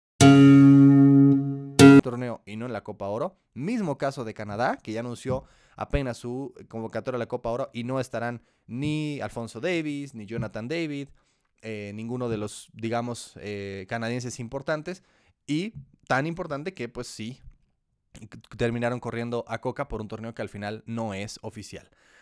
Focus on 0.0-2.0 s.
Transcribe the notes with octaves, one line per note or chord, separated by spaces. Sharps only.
C#3
C#3